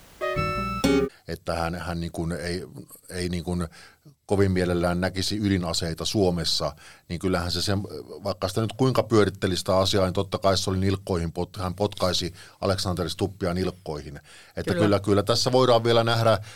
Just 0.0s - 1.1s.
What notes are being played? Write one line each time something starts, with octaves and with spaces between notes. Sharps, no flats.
F#4 D5 D#5
D#1 G2 D#3 E6 C#7
A#1 G3
C#2 F3 F#3 C4 C#4 G4 G#4